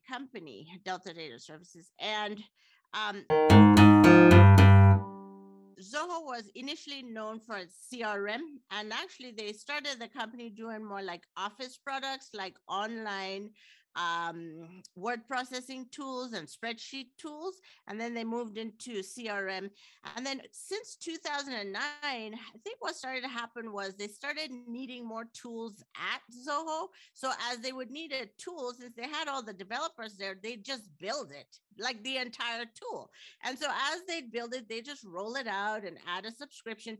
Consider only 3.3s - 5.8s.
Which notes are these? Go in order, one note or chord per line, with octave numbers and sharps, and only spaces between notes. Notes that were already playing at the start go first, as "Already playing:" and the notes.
Already playing: D#3
G#2
G#2
F3
G2
G2